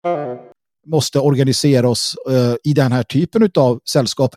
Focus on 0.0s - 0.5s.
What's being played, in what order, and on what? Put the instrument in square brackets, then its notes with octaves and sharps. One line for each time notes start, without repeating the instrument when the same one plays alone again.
[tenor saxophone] F3
D3
B2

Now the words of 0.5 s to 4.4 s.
måste organisera oss eh, i den här typen av sällskap?